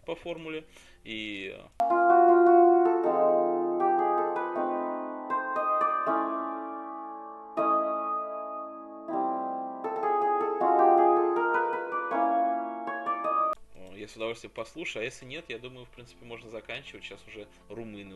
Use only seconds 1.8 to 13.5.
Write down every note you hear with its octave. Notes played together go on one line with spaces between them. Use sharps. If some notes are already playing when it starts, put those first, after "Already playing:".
Already playing: A#3 C#4
F4
F#4
F4
F#4
A4
F3 G#3 C4 D#4 A4
G4
G#4
A4
B4
A3 C4 D#4
C5
D#5
D5
A3 C#4 E4
A3 C#4 E4 D#5
G3 C4 E4
A4
A4
G#4
G#4
A4
G#3 C#4 F4 F#4
G4
G#4
A4
A#4
B4
B4
D5
A#3 C#4 E4 C#5
C#5
D5
D#5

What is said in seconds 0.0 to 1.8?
по формуле. И